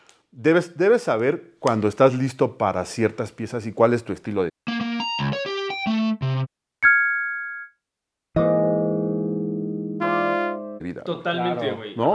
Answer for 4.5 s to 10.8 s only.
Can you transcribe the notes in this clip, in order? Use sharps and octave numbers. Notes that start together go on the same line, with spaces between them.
A#3
A#3
A#5
C#2
C#5
G4
G5
A3
C3
F6 G#6 C#7
G#2 E3 A#3 D#5 D6
F4 C5 D5 E5